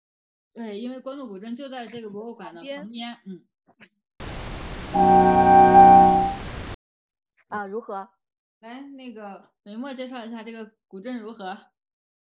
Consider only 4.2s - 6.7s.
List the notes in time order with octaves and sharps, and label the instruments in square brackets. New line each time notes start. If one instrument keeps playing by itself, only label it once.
[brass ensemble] B1 F#2 D#4 F#4 G5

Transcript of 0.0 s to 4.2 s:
对，因为官渡古镇就在这个博物馆的旁边，嗯，